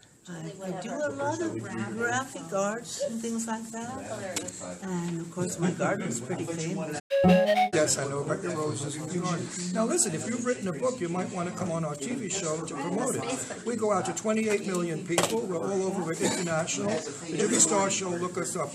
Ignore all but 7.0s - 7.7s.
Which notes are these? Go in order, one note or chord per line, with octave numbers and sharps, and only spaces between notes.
C#5
F#3
G#3 C#5
D#5
F#5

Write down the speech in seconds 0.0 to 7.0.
I, I do a lot of graphic arts and things like that. And of course, my garden's pretty famous.